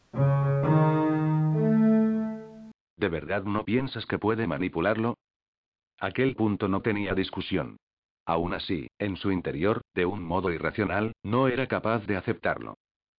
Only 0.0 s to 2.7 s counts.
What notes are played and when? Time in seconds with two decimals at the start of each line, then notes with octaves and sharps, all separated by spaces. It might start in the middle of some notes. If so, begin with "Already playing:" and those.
0.16 C#3
0.62 D#3
1.53 A3